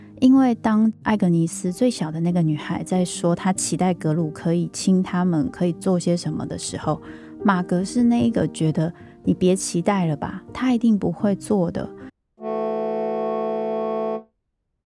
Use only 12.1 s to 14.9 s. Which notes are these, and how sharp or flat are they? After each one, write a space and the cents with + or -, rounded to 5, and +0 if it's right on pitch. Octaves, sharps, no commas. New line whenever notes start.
E3 +20 A3 +5 F#4 -15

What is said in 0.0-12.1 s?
因为当艾格尼斯最小的那个女孩在说她期待格鲁可以亲他们，可以做些什么的时候，玛格是那一个觉得你别期待了吧，他一定不会做的。